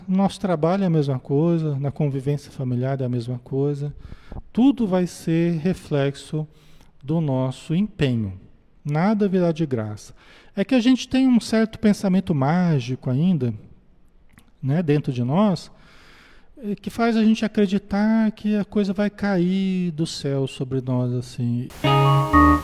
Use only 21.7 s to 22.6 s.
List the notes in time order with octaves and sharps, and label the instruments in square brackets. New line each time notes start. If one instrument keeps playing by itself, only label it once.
[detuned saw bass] C#3 [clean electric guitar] D#4 G#4
[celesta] C#6
[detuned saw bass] D#2 [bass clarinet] D4 [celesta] C#6 D#6 A#6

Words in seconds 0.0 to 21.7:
Nosso trabalho é a mesma coisa, na convivência familiar é a mesma coisa. Tudo vai ser reflexo do nosso empenho. Nada virá de graça. É que a gente tem um certo pensamento mágico ainda, né, dentro de nós, que faz a gente acreditar que a coisa vai cair do céu sobre nós assim.